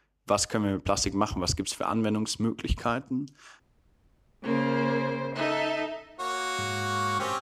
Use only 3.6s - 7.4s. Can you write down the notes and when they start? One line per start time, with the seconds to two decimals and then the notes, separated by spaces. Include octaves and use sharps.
4.44 C#3 A#3 C5
5.36 D#4 A4 E5
6.20 A#3 F#4 C#5
6.58 G#2
7.19 C4 C#4 G4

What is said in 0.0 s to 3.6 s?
was können wir mit Plastik machen? Was gibt es für Anwendungsmöglichkeiten?